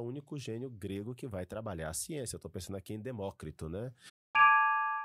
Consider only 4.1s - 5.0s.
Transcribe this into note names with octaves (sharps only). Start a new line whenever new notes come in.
A5 D6 G#6 D7 D#7 F7